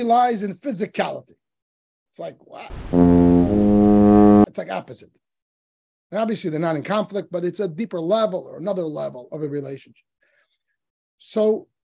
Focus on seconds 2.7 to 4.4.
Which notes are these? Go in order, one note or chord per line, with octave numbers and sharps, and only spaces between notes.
F2
G#2